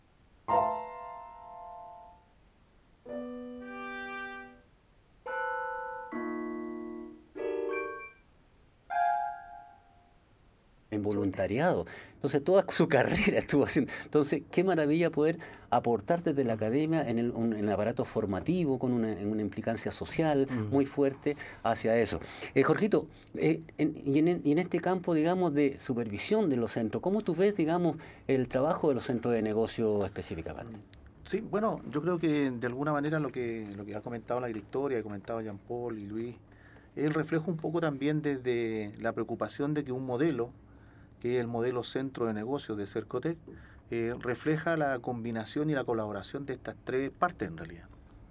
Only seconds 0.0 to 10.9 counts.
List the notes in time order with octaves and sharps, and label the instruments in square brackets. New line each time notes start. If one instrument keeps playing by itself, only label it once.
[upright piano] B4 E5 F5 A5 A#5 C6
[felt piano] B3 D5
[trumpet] G4
[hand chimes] B4 C5 A5 B5 E6 F#6
A#3 D#4 F4 C#6 B6
D#4 F#4 G4 A4 A#4 D5
C#6 G6 D7
[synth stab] F5 G5 G#5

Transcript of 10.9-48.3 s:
en voluntariado. Entonces, toda su carrera estuvo haciendo. Entonces, qué maravilla poder aportar desde la academia en el, aparato formativo, con una, una implicancia social muy fuerte hacia eso. Eh, Jorgito, y, en, y en este campo, digamos, de supervisión de los centros, ¿cómo tú ves, digamos, el trabajo de los centros de negocio específicamente? Sí, bueno, yo creo que de alguna manera lo que, lo que ha comentado la directoria, ha comentado Jean Paul y Luis, es el reflejo un poco también desde la preocupación de que un modelo, que es el modelo centro de negocios de Cercotec, eh, refleja la combinación y la colaboración de estas tres partes en realidad.